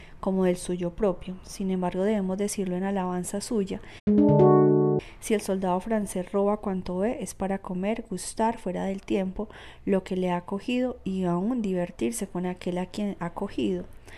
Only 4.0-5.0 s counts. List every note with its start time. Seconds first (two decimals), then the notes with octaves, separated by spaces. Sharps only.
4.07 G#3
4.18 D4
4.29 D3
4.39 F#4